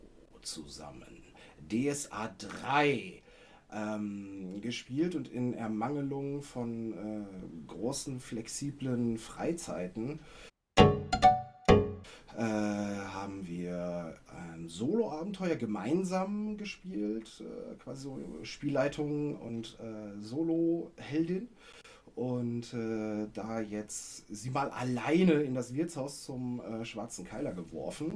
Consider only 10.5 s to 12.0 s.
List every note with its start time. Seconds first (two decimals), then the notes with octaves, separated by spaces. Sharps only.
10.77 F#2 D3 G#3 A4 C#5
11.13 F5
11.23 D5 F#5
11.69 F#2 F3 G#3